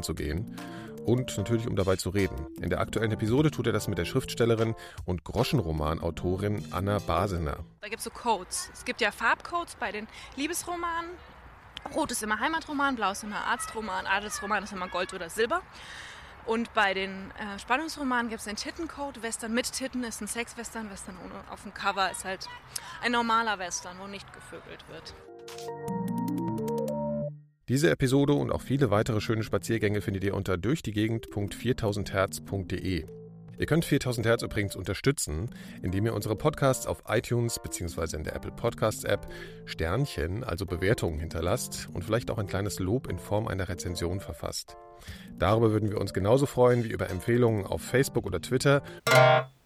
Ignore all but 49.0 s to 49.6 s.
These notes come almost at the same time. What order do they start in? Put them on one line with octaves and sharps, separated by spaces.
A#3 C3 D#3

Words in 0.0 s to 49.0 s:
zu gehen und natürlich um dabei zu reden. In der aktuellen Episode tut er das mit der Schriftstellerin und Groschenroman-Autorin Anna Basener. Da gibt es so Codes. Es gibt ja Farbcodes bei den Liebesromanen. Rot ist immer Heimatroman, Blau ist immer Arztroman, Adelsroman ist immer Gold oder Silber. Und bei den äh, Spannungsromanen gibt es den Tittencode. Western mit Titten ist ein Sex-Western. Western ohne, auf dem Cover ist halt ein normaler Western, wo nicht gevögelt wird. Diese Episode und auch viele weitere schöne Spaziergänge findet ihr unter durchdie-gegend.4000herz.de. Ihr könnt 4000 Hertz übrigens unterstützen, indem ihr unsere Podcasts auf iTunes bzw. in der Apple Podcasts App Sternchen, also Bewertungen hinterlasst und vielleicht auch ein kleines Lob in Form einer Rezension verfasst. Darüber würden wir uns genauso freuen wie über Empfehlungen auf Facebook oder Twitter